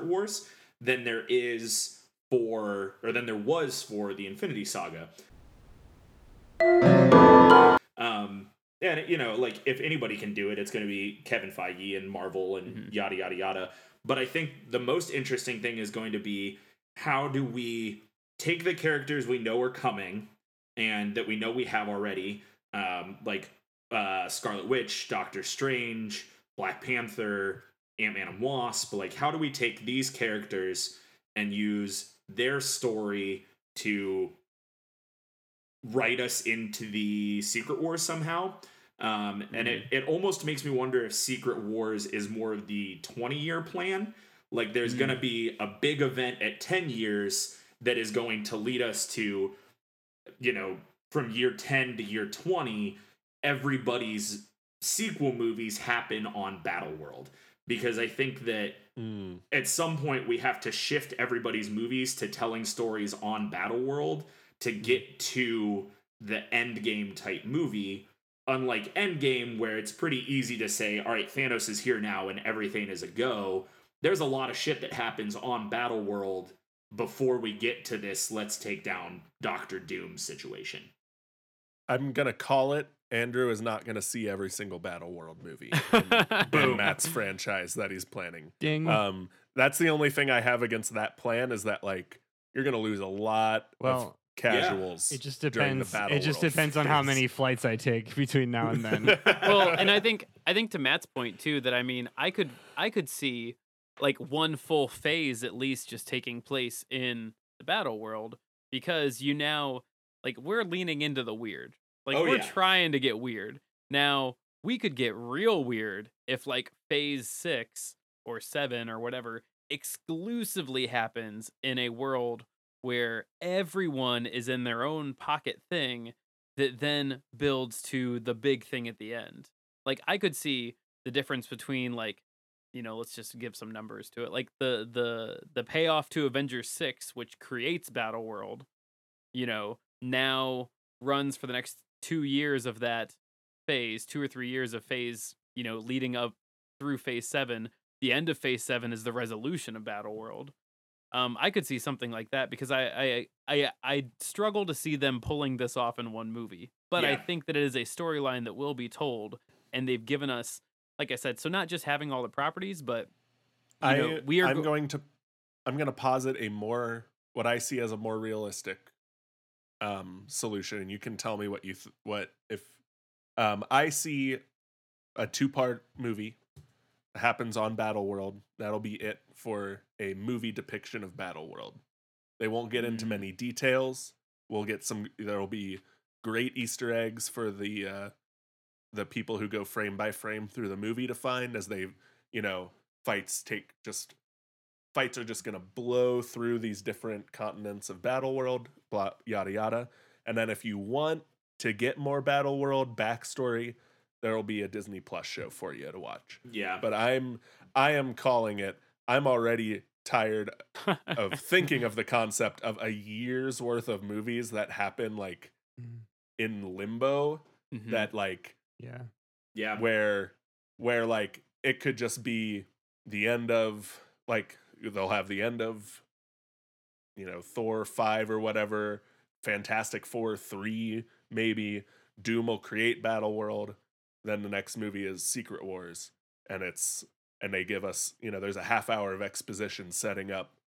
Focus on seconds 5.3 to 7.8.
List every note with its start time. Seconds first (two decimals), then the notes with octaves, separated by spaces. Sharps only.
6.60 F4 E5
6.82 C3 F#3 D5
7.12 G#1 F2 A4 B4 B5 D6
7.50 A#4 F#5 G#5 B5 C6 F6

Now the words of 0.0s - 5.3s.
Wars than there is for, or than there was for the Infinity Saga.